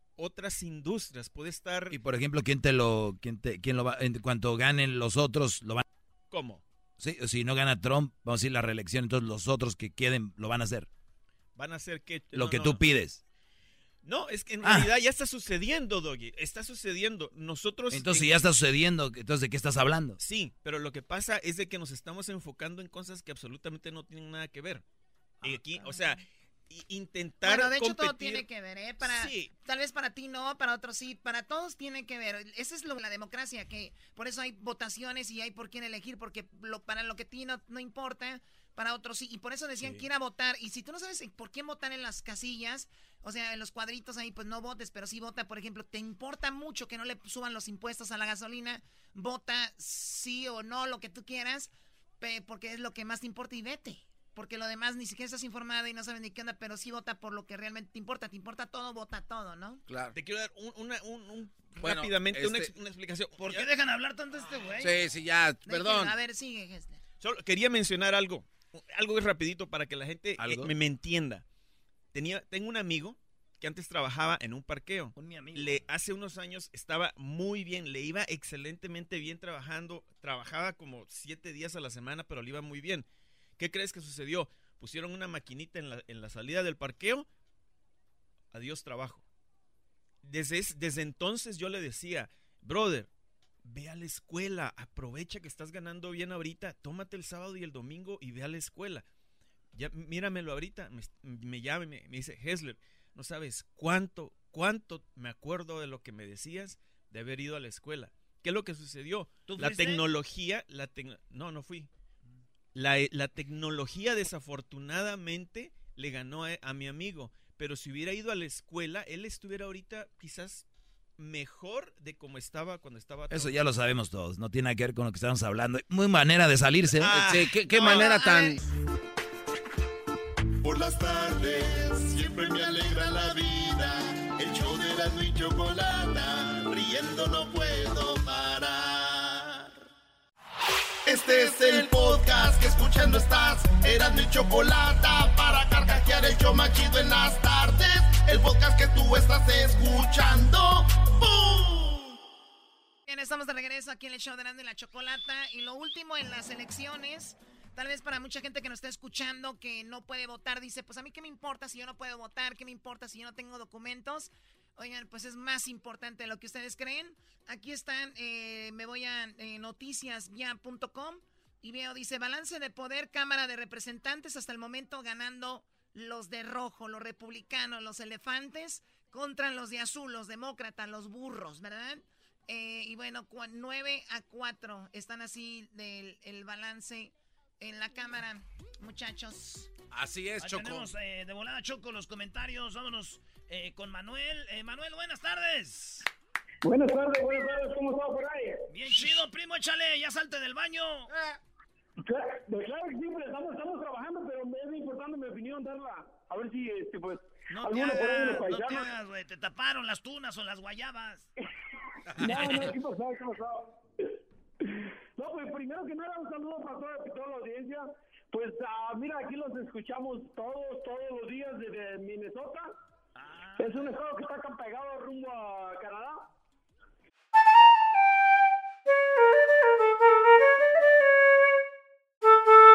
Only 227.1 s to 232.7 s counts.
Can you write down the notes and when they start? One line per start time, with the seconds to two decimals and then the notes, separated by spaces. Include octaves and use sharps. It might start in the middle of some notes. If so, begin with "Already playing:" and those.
227.33 A5
227.45 A5
227.54 A#5
227.74 A5
227.94 G5
228.86 C#5
229.16 A#4
229.32 D5
229.47 D5
229.62 A#4
229.77 A4
229.98 A#4
230.08 A4
230.23 A#4
230.39 C#5
230.59 D5
230.74 E5
230.80 D5
231.00 C#5
232.22 A4
232.45 A4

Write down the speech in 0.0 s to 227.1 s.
otras industrias, puede estar... Y por ejemplo, ¿quién te lo, quién te, quién lo va, en cuanto ganen los otros, lo van ¿Cómo? Sí, si no gana Trump, vamos a decir la reelección, entonces los otros que queden lo van a hacer. Van a hacer que... Lo que tú pides. No, es que en realidad ah. ya está sucediendo, Doggy. Está sucediendo. Nosotros. Entonces, si ya está sucediendo, entonces ¿de qué estás hablando? Sí, pero lo que pasa es de que nos estamos enfocando en cosas que absolutamente no tienen nada que ver. Y aquí, o sea, intentar. Bueno, de hecho, todo tiene que ver, ¿eh? Para, sí. Tal vez para ti no, para otros sí, para todos tiene que ver. Esa es lo, la democracia, que por eso hay votaciones y hay por quién elegir, porque lo, para lo que a ti no, no importa, para otros sí. Y por eso decían que ir a votar. Y si tú no sabes por qué votar en las casillas, o sea, en los cuadritos ahí, pues no votes, pero sí vota, por ejemplo, te importa mucho que no le suban los impuestos a la gasolina, vota sí o no, lo que tú quieras, porque es lo que más te importa y vete. Porque lo demás ni siquiera estás informado y no sabes ni qué onda, pero sí vota por lo que realmente te importa. Te importa todo, vota todo, ¿no? Claro. Te quiero dar una, rápidamente una, este explicación. ¿Por qué dejan hablar tanto a este güey? Sí, sí, ya, perdón. A ver, sigue, Solo quería mencionar algo algo rapidito para que la gente eh, me, entienda. Tenía, tengo un amigo que antes trabajaba en un parqueo. Le hace unos años estaba muy bien, le iba excelentemente bien trabajando, trabajaba como siete días a la semana, pero le iba muy bien. ¿Qué crees que sucedió? Pusieron una maquinita en la, en la salida del parqueo. Adiós trabajo. Desde, desde entonces yo le decía, brother, ve a la escuela, aprovecha que estás ganando bien ahorita, tómate el sábado y el domingo y ve a la escuela. Ya, míramelo ahorita, me, llama y me, dice, Hesler, no sabes cuánto, cuánto me acuerdo de lo que me decías de haber ido a la escuela. ¿Qué es lo que sucedió? la tecnología, la no, no fui. La, la, tecnología desafortunadamente le ganó a, a mi amigo, pero si hubiera ido a la escuela, él estuviera ahorita quizás mejor de como estaba cuando estaba. Eso ya lo sabemos todos, no tiene nada que ver con lo que estamos hablando. Muy manera de salirse. ¿eh? Ah, qué, manera tan. Por las tardes siempre me alegra la vida. El show de la y chocolata, riendo no puedo parar. Este es el podcast que escuchando estás. Eran mi chocolata para carcajear el show machido en las tardes el podcast que tú estás escuchando. Bien, estamos de regreso aquí en el show de Nando y la Chocolata. Y lo último en las elecciones, tal vez para mucha gente que nos está escuchando que no puede votar, dice, pues a mí qué me importa si yo no puedo votar, qué me importa si yo no tengo documentos. Oigan, pues es más importante de lo que ustedes creen. Aquí están, eh, me voy a eh, y veo, dice, balance de poder, Cámara de Representantes, hasta el momento ganando los de rojo, los republicanos, los elefantes, contra los de azul, los demócratas, los burros, ¿verdad? Eh, y bueno, 9 a 4 están así del el balance en la cámara, muchachos. Así es, Choco. Tenemos eh, de volada, Choco, los comentarios. Vámonos eh, con Manuel. Manuel, buenas tardes. Buenas tardes, buenas tardes. ¿Cómo está por ahí? Bien chido, primo, échale. Ya salte del baño. Claro, claro que sí, estamos, estamos trabajando, pero es importante mi opinión darla. A ver si, este, pues, no te hagas, no te hagas, güey. Te taparon las tunas o las guayabas. no, no, ¿qué pasó? ¿Qué pasó? No, pues primero que nada, un saludo para toda, toda la audiencia. Pues, uh, mira, aquí los escuchamos todos, todos los días desde Minnesota. Ah. Es un estado que está acá pegado rumbo a Canadá.